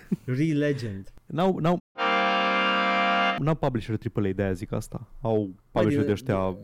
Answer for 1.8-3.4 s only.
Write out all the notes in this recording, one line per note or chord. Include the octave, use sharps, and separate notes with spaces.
G3 A#3 C4 D#4 F5